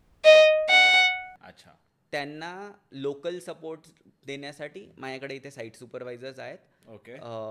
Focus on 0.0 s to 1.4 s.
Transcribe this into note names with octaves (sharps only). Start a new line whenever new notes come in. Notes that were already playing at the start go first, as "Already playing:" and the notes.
D#5
F#5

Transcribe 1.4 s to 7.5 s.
अच्छा. त्यांना लोकल सपोर्ट देण्यासाठी माझ्याकडे इथे साईट सुपरवायझर्स आहेत. Okay